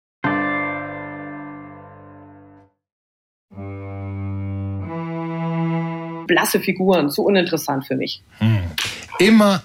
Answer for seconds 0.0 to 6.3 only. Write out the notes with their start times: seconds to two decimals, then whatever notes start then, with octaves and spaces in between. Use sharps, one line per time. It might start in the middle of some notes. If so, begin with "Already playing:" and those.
0.24 G1 G2 D3 C5 D5
3.52 G2
4.84 E3